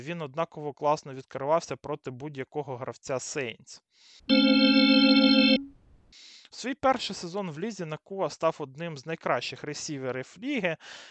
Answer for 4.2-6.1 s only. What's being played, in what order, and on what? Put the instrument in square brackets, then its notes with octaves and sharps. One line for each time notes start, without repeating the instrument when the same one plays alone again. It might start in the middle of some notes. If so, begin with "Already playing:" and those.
[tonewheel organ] A3 C4 C5 [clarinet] C#4